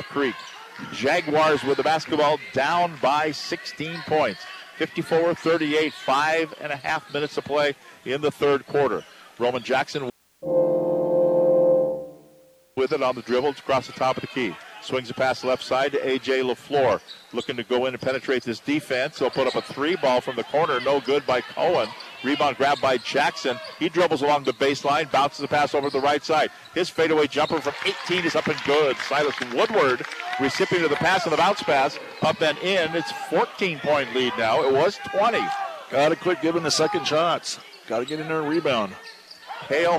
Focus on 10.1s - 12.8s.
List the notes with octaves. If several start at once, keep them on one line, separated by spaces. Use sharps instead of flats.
D2 D#3 F3 C5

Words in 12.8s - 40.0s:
with it on the dribble across the top of the key. Swings a pass left side to A.J. LaFleur. Looking to go in and penetrate this defense. He'll put up a three ball from the corner. No good by Cohen. Rebound grabbed by Jackson. He dribbles along the baseline, bounces the pass over to the right side. His fadeaway jumper from 18 is up and good. Silas Woodward, recipient of the pass and the bounce pass, up and in. It's 14 point lead now. It was 20. Got to quit giving the second shots. Got to get in there and rebound. Hale